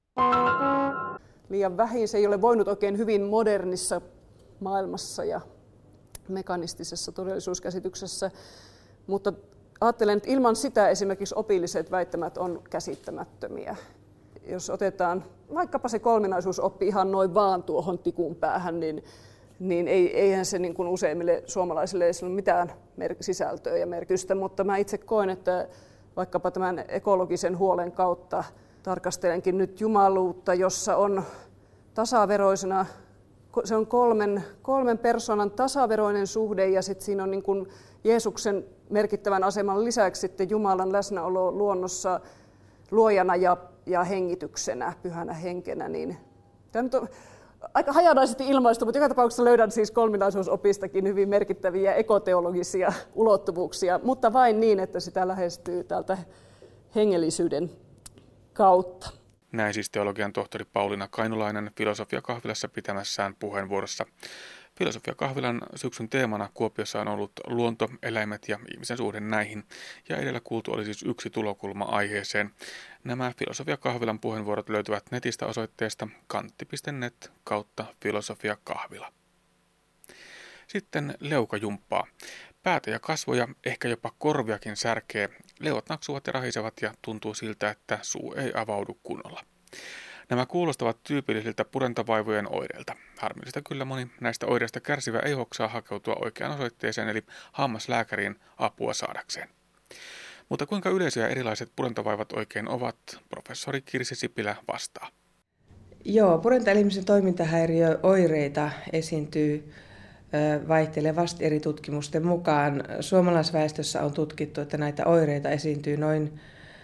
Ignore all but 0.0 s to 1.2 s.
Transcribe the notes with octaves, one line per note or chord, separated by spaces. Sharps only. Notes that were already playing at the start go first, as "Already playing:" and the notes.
B3 C6
E6
F6
C#4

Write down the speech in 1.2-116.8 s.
liian vähin. Se ei ole voinut oikein hyvin modernissa maailmassa ja mekanistisessa todellisuuskäsityksessä. Mutta ajattelen, että ilman sitä esimerkiksi opilliset väittämät on käsittämättömiä jos otetaan vaikkapa se kolminaisuusoppi ihan noin vaan tuohon tikun päähän, niin, niin ei, eihän se niin kuin useimmille suomalaisille ei ole mitään sisältöä ja merkitystä, mutta mä itse koen, että vaikkapa tämän ekologisen huolen kautta tarkastelenkin nyt jumaluutta, jossa on tasaveroisena, se on kolmen, kolmen persoonan tasaveroinen suhde ja sitten siinä on niin kuin Jeesuksen merkittävän aseman lisäksi sitten Jumalan läsnäolo luonnossa luojana ja ja hengityksenä, pyhänä henkenä, niin tämä nyt on aika hajanaisesti ilmaistu, mutta joka tapauksessa löydän siis kolminaisuusopistakin hyvin merkittäviä ekoteologisia ulottuvuuksia, mutta vain niin, että sitä lähestyy täältä hengellisyyden kautta. Näin siis teologian tohtori Pauliina Kainulainen filosofia kahvilassa pitämässään puheenvuorossa. Filosofia kahvilan syksyn teemana Kuopiossa on ollut luonto, eläimet ja ihmisen suhde näihin, ja edellä kuultu oli siis yksi tulokulma aiheeseen. Nämä Filosofia kahvilan puheenvuorot löytyvät netistä osoitteesta kantti.net kautta filosofia kahvila. Sitten leukajumppaa. Päätä ja kasvoja, ehkä jopa korviakin särkee. Leuat naksuvat ja rahisevat ja tuntuu siltä, että suu ei avaudu kunnolla. Nämä kuulostavat tyypillisiltä purentavaivojen oireilta. Harmillista kyllä moni näistä oireista kärsivä ei hoksaa hakeutua oikeaan osoitteeseen eli hammaslääkäriin apua saadakseen. Mutta kuinka yleisiä erilaiset purentavaivat oikein ovat, professori Kirsi Sipilä vastaa. Joo, purentaelimisen toimintahäiriöoireita esiintyy vaihtelevasti eri tutkimusten mukaan. Suomalaisväestössä on tutkittu, että näitä oireita esiintyy noin